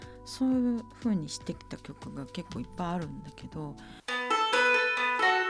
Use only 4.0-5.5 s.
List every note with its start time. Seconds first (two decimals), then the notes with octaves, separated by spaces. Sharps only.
4.08 B3
4.30 A4
4.53 B3 B4
4.74 A4
4.97 B3
5.19 F#4 A4